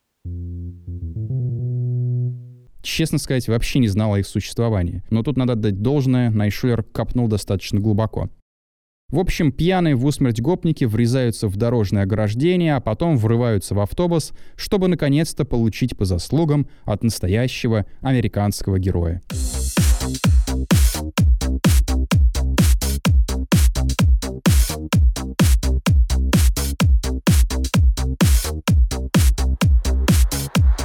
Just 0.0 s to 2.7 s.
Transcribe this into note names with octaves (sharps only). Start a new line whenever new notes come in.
F2
F2
E2
A2
C3
B2
A#2
B2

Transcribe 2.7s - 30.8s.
Честно сказать, вообще не знал о их существовании. Но тут надо отдать должное, Найшулер копнул достаточно глубоко. В общем, пьяные в усмерть гопники врезаются в дорожное ограждение, а потом врываются в автобус, чтобы наконец-то получить по заслугам от настоящего американского героя.